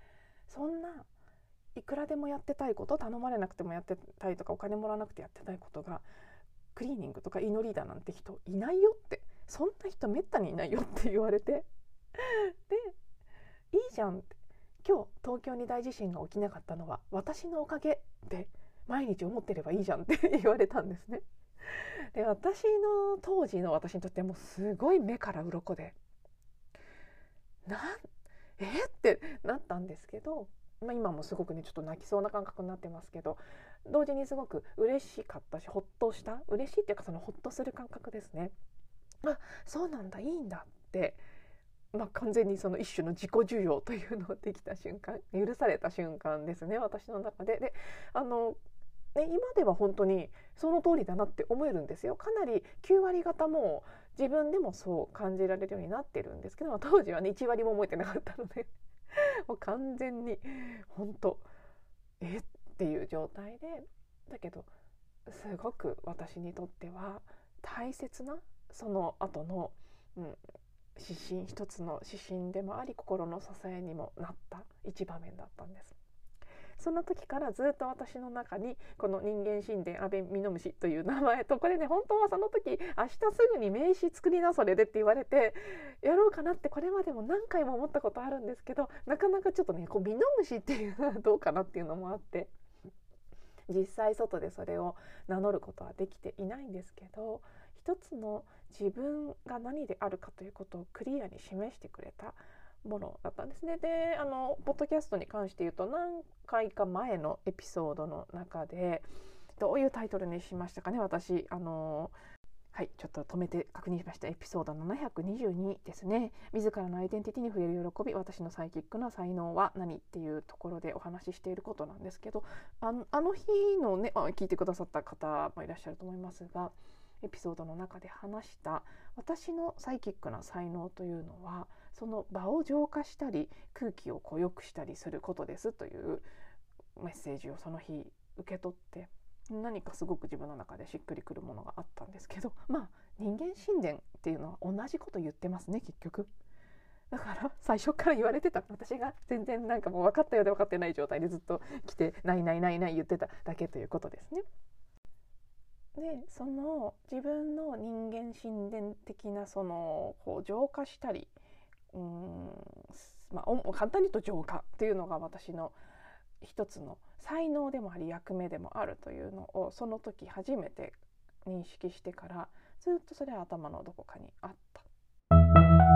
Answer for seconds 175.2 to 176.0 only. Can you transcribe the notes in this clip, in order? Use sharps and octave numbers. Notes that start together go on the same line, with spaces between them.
E2 E5
E3 E5
F#5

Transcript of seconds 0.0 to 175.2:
そんないくらでもやってたいこと頼まれなくてもやってたいとかお金もらわなくてやってたいことがクリーニングとか祈りだなんて人いないよって。そんな人めったにいないよって言われて。でいいじゃんって。今日東京に大地震が起きなかったのは私のおかげって毎日思ってればいいじゃんって 言われたんですね。で私の当時の私にとってもすごい目から鱗でなんえってなったんですけど、まあ、今もすごくねちょっと泣きそうな感覚になってますけど同時にすごく嬉しかったしほっとした嬉しいっていうかそのほっとする感覚ですね。あそうなんだいいんだって、まあ、完全にその一種の自己需要というのをできた瞬間許された瞬間ですね私の中で。であのね、今では本当にその通りだなって思えるんですよ。かなり9割方も 自分でもそう感じられるようになってるんですけど当時はね1割も覚えてなかったので。もう完全に本当えっていう状態で。だけどすごく私にとっては大切なその後の、うん、指針一つの指針でもあり心の支えにもなった一場面だったんです。その時からずっと私の中にこの人間神殿阿部ミノムシという名前とこれね本当はその時明日すぐに名刺作りなそれでって言われてやろうかなってこれまでも何回も思ったことあるんですけどなかなかちょっとねこうミノムシっていうのはどうかなっていうのもあって実際外でそれを名乗ることはできていないんですけど一つの自分が何であるかということをクリアに示してくれたものだったんですね。であのポッドキャストに関して言うと何回か前のエピソードの中でどういうタイトルにしましたかね私。あのはいちょっと止めて確認しました。エピソード722ですね。自らのアイデンティティに触れる喜び私のサイキックな才能は何っていうところでお話ししていることなんですけどあのあの日のね聞いてくださった方もいらっしゃると思いますがエピソードの中で話した私のサイキックな才能というのはその場を浄化したり空気をこう良くしたりすることですというメッセージをその日受け取って何かすごく自分の中でしっくりくるものがあったんですけどまあ人間神殿っていうのは同じこと言ってますね結局。だから最初から言われてた私が全然なんかもう分かったようで分かってない状態でずっと来て「ないないないない」言ってただけということですね。でその自分の人間神殿的なそのこう浄化したりうん。まあ簡単に言うと浄化っていうのが私の一つの才能でもあり役目でもあるというのをその時初めて認識してからずっとそれは頭のどこかにあった